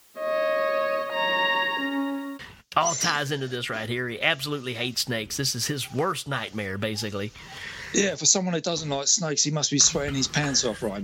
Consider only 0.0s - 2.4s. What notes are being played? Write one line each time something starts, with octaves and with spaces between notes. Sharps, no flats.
C#5 D#5
C#5 A#5
C#4